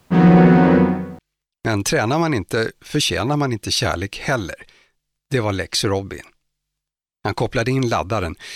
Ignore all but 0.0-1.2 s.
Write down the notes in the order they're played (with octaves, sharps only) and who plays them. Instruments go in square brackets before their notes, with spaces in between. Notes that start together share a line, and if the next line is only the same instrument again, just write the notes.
[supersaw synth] F2 D#3 F#3 B3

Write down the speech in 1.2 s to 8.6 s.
Men tränar man inte förtjänar man inte kärlek heller. Det var Lex Robin. Han kopplade in laddaren,